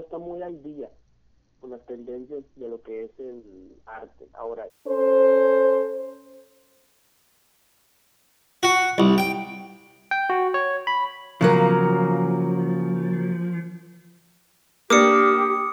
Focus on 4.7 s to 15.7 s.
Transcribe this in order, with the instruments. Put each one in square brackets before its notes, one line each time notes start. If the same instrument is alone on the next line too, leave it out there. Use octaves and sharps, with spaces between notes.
[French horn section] C#4 A4 C5
[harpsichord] F#4
C2
G5
[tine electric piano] G5
F#4
C#5
B5
[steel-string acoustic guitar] C#3 F#3 A#3 [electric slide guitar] F3
[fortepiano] A#3 D4 [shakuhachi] G4 [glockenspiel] D6 D#6 C#7